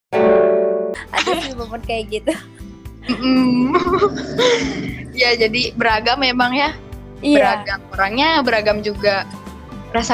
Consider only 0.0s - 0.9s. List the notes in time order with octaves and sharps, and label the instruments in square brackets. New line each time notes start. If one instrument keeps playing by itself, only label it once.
[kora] F#3 G3 A3 F#4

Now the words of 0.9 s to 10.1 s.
ada sih momen kayak gitu. Mm. ya, jadi beragam memang ya. Iya, Beragam orangnya, beragam juga rasa